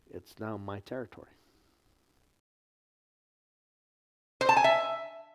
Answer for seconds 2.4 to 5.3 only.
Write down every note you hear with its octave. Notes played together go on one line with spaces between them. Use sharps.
C5
A5
G#5
E5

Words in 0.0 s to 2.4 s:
it's now my territory.